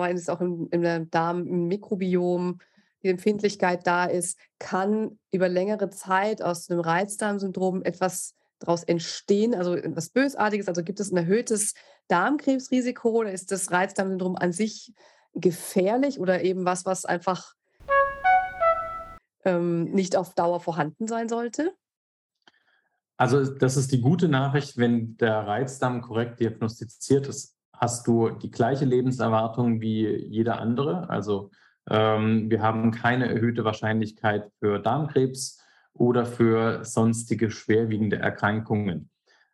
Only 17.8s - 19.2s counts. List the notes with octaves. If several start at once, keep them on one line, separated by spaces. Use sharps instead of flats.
C#5
F#5
E5